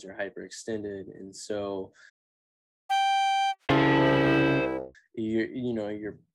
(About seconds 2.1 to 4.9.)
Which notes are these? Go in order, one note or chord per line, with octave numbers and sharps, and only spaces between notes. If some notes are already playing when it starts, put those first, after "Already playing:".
G5
C2 C#3 E4 C5 A5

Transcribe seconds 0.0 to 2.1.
are hyperextended. And so